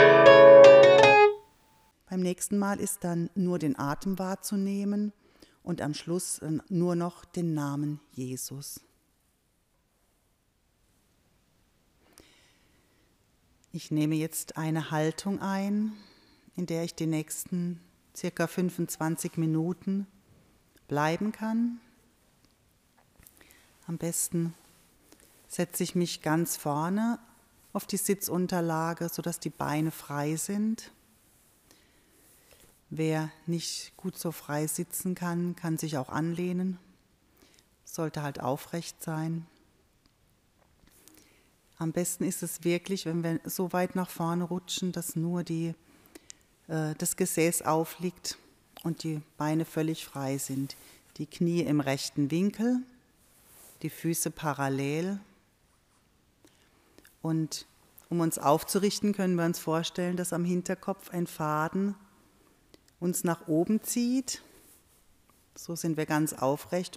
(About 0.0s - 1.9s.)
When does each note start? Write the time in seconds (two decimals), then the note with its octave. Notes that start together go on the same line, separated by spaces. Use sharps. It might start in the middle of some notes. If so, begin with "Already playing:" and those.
Already playing: C#3 E3 A3 D5
0.26 C#5
0.64 G4
0.83 F#4
0.98 A4
1.03 G#4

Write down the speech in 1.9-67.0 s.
beim nächsten Mal ist dann nur den Atem wahrzunehmen und am Schluss nur noch den Namen Jesus. Ich nehme jetzt eine Haltung ein, in der ich die nächsten circa 25 Minuten bleiben kann. Am besten setze ich mich ganz vorne auf die Sitzunterlage, sodass die Beine frei sind. Wer nicht gut so frei sitzen kann, kann sich auch anlehnen. Sollte halt aufrecht sein. Am besten ist es wirklich, wenn wir so weit nach vorne rutschen, dass nur die, das Gesäß aufliegt und die Beine völlig frei sind. Die Knie im rechten Winkel, die Füße parallel. Und um uns aufzurichten, können wir uns vorstellen, dass am Hinterkopf ein Faden uns nach oben zieht. So sind wir ganz aufrecht